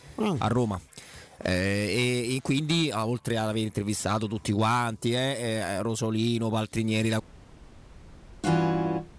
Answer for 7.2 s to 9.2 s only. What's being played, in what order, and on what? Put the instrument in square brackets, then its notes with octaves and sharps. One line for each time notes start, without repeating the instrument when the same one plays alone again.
[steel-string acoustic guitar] G2 E3 C#4 F4 F#4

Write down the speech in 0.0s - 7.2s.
mm. a Roma. Eh, e, e, quindi oltre ad aver intervistato tutti quanti, eh, eh, Rosolino, Paltrinieri, la